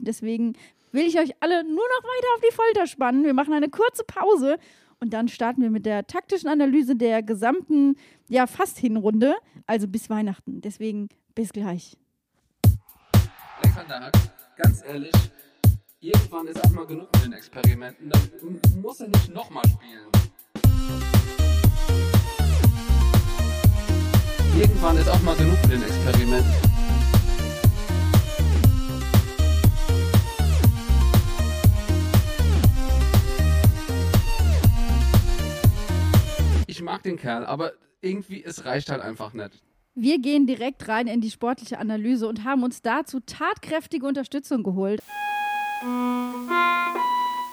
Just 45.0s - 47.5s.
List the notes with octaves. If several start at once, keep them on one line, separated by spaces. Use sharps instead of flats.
G#5
B3
F4
B5